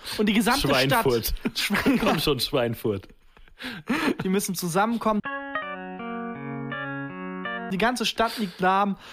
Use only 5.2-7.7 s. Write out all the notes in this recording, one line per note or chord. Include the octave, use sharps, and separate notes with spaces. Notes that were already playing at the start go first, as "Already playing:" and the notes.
C#4 C#5
D#5
F#3 D5
A#3
C#3
C#4 D5
F#3
A#3 D5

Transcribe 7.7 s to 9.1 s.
Die ganze Stadt liegt lahm.